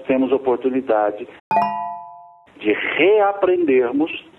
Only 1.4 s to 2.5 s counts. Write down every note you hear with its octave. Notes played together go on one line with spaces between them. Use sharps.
A5
F5
B5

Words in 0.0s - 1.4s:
temos oportunidade